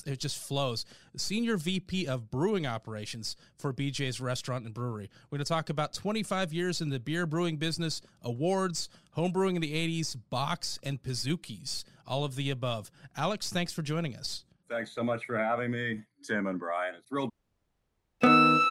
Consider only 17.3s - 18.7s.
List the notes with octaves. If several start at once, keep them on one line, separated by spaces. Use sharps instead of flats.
D#3 B3 E6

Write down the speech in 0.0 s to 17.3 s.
It just flows. Senior VP of Brewing Operations for BJ's Restaurant and Brewery. We're going to talk about 25 years in the beer brewing business, awards, home brewing in the 80s, box, and Pizookies, all of the above. Alex, thanks for joining us. Thanks so much for having me, Tim and Brian. It's thrilled